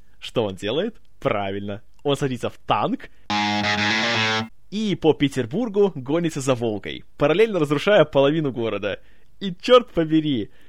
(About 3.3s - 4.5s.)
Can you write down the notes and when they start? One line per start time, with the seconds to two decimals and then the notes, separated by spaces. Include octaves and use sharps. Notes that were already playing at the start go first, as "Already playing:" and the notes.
Already playing: G#2
3.63 G#2
3.78 G#2
3.90 A2
4.03 A#2
4.15 A2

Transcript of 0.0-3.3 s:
Что он делает? Правильно. Он садится в танк